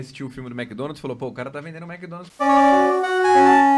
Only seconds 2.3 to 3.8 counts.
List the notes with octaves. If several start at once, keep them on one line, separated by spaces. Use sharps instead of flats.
C#4 D5
C#5
D5
F#4
F#4 F#5
G#5
C#4
A5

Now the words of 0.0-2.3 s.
assistiu o filme do McDonald's e falou, pô, o cara tá vendendo o McDonald's